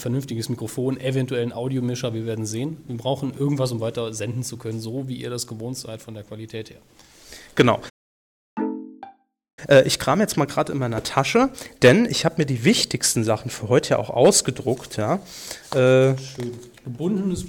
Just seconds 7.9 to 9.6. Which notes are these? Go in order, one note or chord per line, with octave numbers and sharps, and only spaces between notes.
A3 C4 D#4 A4 A5
G5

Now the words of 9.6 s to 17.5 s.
Äh, ich kram jetzt mal gerade in meiner Tasche, denn ich habe mir die wichtigsten Sachen für heute ja auch ausgedruckt. Ja. Äh, Schön. Gebundenes